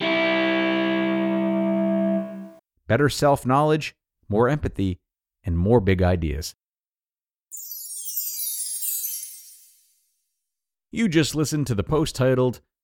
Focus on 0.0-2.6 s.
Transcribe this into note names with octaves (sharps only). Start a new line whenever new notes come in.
G3 E4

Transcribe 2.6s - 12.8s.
Better self knowledge, more empathy, and more big ideas. You just listened to the post titled,